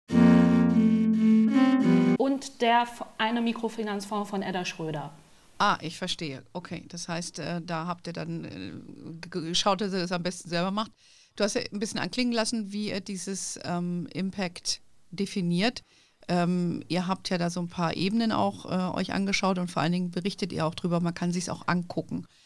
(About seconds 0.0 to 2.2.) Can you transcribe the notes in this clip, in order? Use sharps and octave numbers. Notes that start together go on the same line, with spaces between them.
F2 A#3
A3
A3
C4 C#4
F3 G3 B3